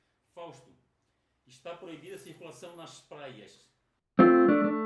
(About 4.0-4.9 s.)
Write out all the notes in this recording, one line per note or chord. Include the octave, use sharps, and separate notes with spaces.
A3 C4 F4
A3 D4
A3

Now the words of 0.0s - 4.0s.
Fausto, está proibida a circulação nas praias.